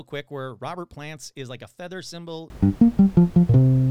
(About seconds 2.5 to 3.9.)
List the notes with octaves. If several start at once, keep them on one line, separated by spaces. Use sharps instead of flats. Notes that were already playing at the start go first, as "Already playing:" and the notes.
G2
A#3
G3
F3
F3
A#2
C3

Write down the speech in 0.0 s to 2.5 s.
quick, were Robert Plant's is like a feather symbol,